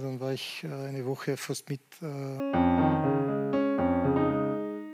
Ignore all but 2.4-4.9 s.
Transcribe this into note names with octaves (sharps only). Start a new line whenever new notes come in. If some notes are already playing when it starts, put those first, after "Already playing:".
Already playing: C#4
F2
D#3
C#3
G#3
C#4
F2 C#4
C#3
D#4
G#3